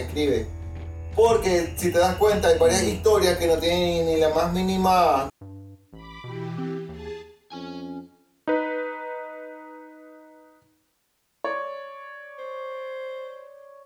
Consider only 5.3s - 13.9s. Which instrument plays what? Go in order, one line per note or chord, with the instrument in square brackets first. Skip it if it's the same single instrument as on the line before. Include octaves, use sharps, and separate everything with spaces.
[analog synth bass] G2
[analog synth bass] A1 [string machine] B5 D6
[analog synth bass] B2 [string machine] E3 G4
[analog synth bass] C4
[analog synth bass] D#2 [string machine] G#4 A5
[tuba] F2 [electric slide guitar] C#4 G#5
[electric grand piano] D#4 B4
[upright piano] C#5 D5
[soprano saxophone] C5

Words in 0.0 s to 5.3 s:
escribe. Porque si te das cuenta, hay varias historias que no tienen ni la más mínima